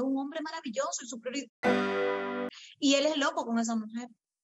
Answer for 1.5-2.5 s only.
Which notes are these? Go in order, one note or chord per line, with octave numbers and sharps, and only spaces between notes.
G2 G3 B3 F5 B6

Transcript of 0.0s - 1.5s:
es un hombre maravilloso y, su